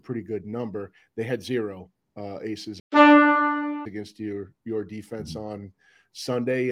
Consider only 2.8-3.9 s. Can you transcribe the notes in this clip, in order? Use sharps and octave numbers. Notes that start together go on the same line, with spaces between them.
D4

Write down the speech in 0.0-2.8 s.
pretty good number. They had zero uh, aces